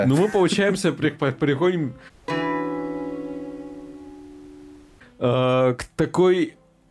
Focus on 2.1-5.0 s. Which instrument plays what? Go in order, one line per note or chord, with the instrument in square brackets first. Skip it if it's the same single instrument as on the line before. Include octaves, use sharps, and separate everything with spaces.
[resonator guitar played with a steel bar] E3 B4 [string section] C#4 [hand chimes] D4 F#4 B6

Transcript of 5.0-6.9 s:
э, к такой